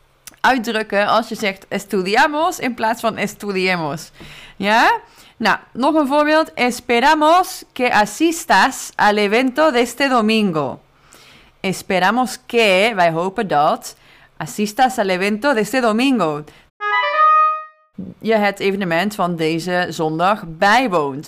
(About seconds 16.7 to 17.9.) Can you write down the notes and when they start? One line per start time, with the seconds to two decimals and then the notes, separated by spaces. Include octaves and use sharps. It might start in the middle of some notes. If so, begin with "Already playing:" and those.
16.81 G#4
16.92 B5
17.03 D5
17.13 D#5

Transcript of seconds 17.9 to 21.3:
Je het evenement van deze zondag bijwoont.